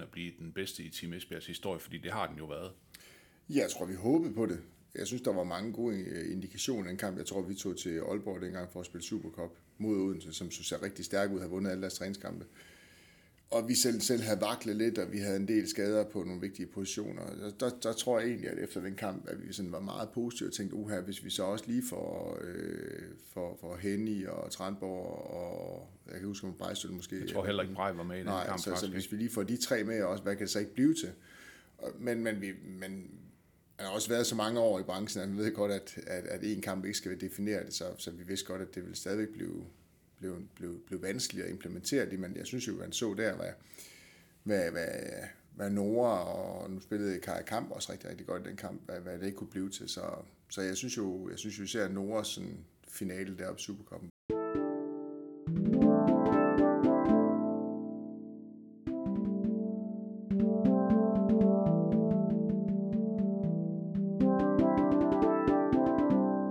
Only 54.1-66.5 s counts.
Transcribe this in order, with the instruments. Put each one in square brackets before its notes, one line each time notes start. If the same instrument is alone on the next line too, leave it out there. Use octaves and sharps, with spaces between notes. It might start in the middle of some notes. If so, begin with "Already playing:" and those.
[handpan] E4 A4
D4 G4
E3
G3
A3
C4
A3 D4
C4 E4
A4
D4 G4
D4 G4
C4 E4
E4
A3 D4
C4 E4
G3
A3
G3
A3
G3
A3
G3 C4
A3
G3
A3
G3
E3
A3
G3
A3
G3
G3
A3
G3
E3
G3
G3 C4
D4 G4
C4 E4
D4 G4
D4
E4
G4
E4 A4
D4 G4
C4 E4
E4
D4
G3 C4